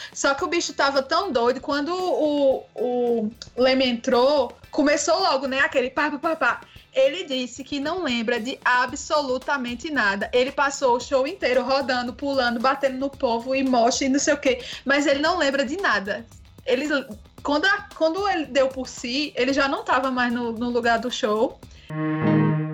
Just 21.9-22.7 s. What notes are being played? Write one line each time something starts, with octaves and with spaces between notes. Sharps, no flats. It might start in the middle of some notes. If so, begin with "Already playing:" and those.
Already playing: D#3
A#2 G#3 D#4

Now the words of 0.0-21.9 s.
Só que o bicho tava tão doido, quando o, o Leme entrou, começou logo, né, aquele pá, pá, pá, pá. Ele disse que não lembra de absolutamente nada. Ele passou o show inteiro rodando, pulando, batendo no povo e moche e não sei o quê. Mas ele não lembra de nada. Ele, quando, a- quando ele deu por si, ele já não tava mais no, no lugar do show.